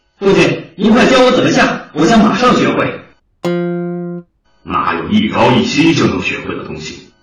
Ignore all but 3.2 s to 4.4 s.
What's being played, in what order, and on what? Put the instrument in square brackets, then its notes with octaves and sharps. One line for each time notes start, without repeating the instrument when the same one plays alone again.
[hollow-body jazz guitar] F3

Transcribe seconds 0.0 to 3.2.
父亲，您快教我怎么下，我想马上学会。